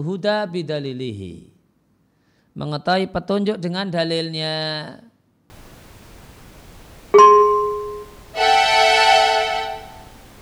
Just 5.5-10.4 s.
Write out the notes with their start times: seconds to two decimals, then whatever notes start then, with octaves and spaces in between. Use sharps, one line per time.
7.14 G#4 C6
8.36 A4 E5 F#5 G5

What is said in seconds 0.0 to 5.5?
huda bidalilihi. Mengetahui petunjuk dengan dalilnya.